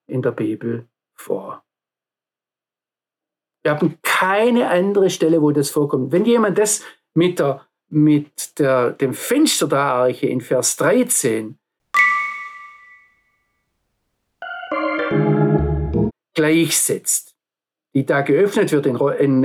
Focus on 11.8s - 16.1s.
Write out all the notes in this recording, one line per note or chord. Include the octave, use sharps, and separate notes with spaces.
D6 B6 C#7
F5 F#5
D#4 C#5 D5 F5 C6
B4 C#5 D5 F5 G5 A5
D3 D#3 G#3 E4 F4 G#4
D2
A2 E3 F3 G#3 A#3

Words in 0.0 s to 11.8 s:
in der Bibel vor. Wir haben keine andere Stelle, wo das vorkommt. Wenn jemand das mit, der, mit der, dem Fenster der Arche in Vers 13